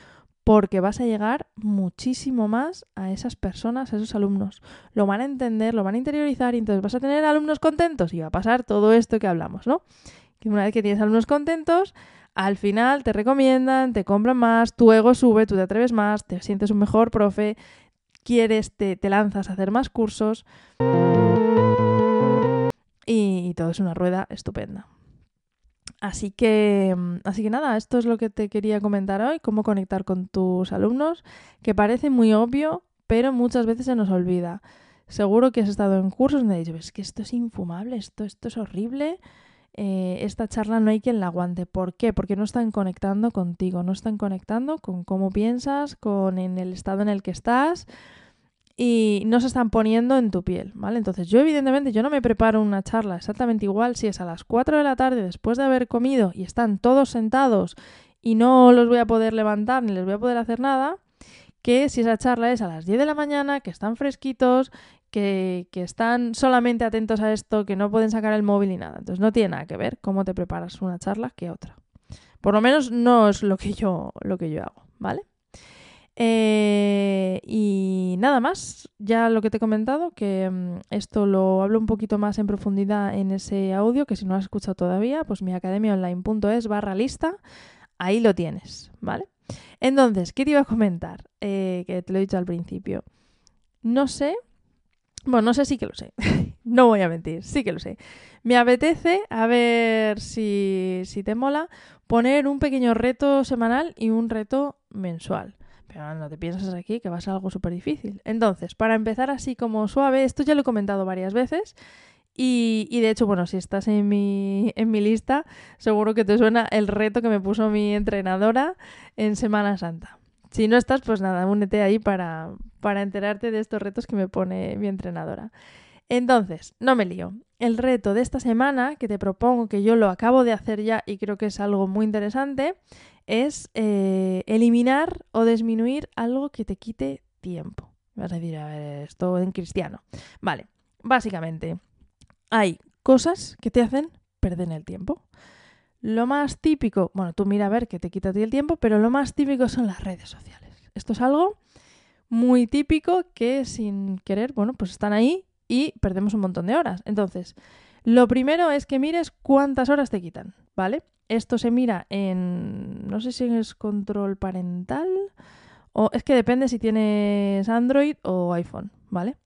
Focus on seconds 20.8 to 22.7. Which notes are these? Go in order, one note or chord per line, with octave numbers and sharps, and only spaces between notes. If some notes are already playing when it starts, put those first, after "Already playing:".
Already playing: C3 A#4
F3
A2
A3
A2 B4
A2
A3
C3
C3 A#4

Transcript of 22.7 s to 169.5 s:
y, todo es una rueda estupenda. Así que, así que nada, esto es lo que te quería comentar hoy, cómo conectar con tus alumnos, que parece muy obvio, pero muchas veces se nos olvida. Seguro que has estado en cursos donde dices, es que esto es infumable, esto, esto es horrible, eh, esta charla no hay quien la aguante. ¿Por qué? Porque no están conectando contigo, no están conectando con cómo piensas, con en el estado en el que estás y no se están poniendo en tu piel, ¿vale? Entonces yo evidentemente yo no me preparo una charla exactamente igual si es a las 4 de la tarde después de haber comido y están todos sentados y no los voy a poder levantar ni les voy a poder hacer nada, que si esa charla es a las 10 de la mañana, que están fresquitos, que, que, están solamente atentos a esto, que no pueden sacar el móvil ni nada. Entonces no tiene nada que ver cómo te preparas una charla que otra. Por lo menos no es lo que yo, lo que yo hago, ¿vale? Eh, y nada más, ya lo que te he comentado, que mm, esto lo hablo un poquito más en profundidad en ese audio, que si no lo has escuchado todavía, pues mi academiaonline.es barra lista, ahí lo tienes, ¿vale? Entonces, ¿qué te iba a comentar? Eh, que te lo he dicho al principio. No sé bueno, no sé si que lo sé. no voy a mentir, sí que lo sé. Me apetece, a ver si, si te mola, poner un pequeño reto semanal y un reto mensual. Pero no te piensas aquí que va a ser algo súper difícil. Entonces, para empezar así como suave, esto ya lo he comentado varias veces. Y, y, de hecho, bueno, si estás en mi, en mi lista, seguro que te suena el reto que me puso mi entrenadora en Semana Santa. Si no estás, pues nada, únete ahí para, para enterarte de estos retos que me pone mi entrenadora. Entonces, no me lío. El reto de esta semana, que te propongo, que yo lo acabo de hacer ya y creo que es algo muy interesante, es eh, eliminar o disminuir algo que te quite tiempo. Vas a decir, a ver, esto en cristiano. Vale, básicamente, hay cosas que te hacen perder el tiempo. Lo más típico, bueno, tú mira a ver que te quita a ti el tiempo, pero lo más típico son las redes sociales. Esto es algo muy típico que sin querer, bueno, pues están ahí y perdemos un montón de horas. Entonces, lo primero es que mires cuántas horas te quitan, ¿vale? Esto se mira en, no sé si es control parental o es que depende si tienes Android o iPhone, ¿vale?